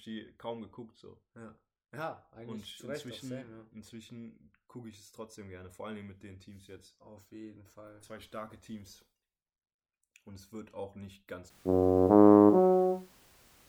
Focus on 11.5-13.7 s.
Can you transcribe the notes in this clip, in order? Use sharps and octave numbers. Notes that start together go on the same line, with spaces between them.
F#2
G#2
F#3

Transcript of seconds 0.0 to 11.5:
die kaum geguckt so. Ja. Ja, Und eigentlich auch inzwischen, same, ja. inzwischen gucke ich es trotzdem gerne, vor allen Dingen mit den Teams jetzt. Auf jeden Fall. Zwei starke Teams. Und es wird auch nicht ganz